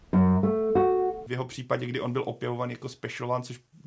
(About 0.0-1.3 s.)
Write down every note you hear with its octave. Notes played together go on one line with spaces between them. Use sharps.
F#2
A3
F#4